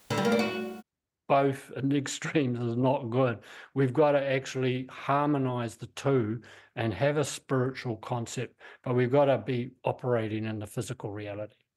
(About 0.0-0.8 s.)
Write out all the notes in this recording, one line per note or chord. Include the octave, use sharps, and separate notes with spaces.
D3
G3
A#3
D4
F#4